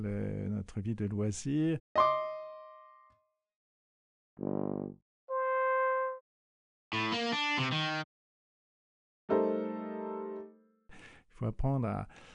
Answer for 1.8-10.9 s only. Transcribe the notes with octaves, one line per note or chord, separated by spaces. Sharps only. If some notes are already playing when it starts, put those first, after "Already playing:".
D#5 C6 D6
G1
C5
A2
A#3
D4
C3
D#3
G3 A3 D#4 A4 A#4 C5